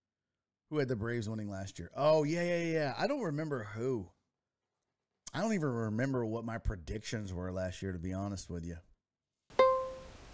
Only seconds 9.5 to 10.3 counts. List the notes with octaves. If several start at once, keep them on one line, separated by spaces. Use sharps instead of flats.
C5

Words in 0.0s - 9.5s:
Who had the Braves winning last year? Oh, yeah, yeah, yeah. I don't remember who. I don't even remember what my predictions were last year, to be honest with you.